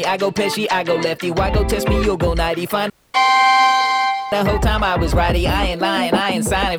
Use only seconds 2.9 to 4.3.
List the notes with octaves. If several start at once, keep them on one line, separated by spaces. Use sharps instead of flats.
G5 C6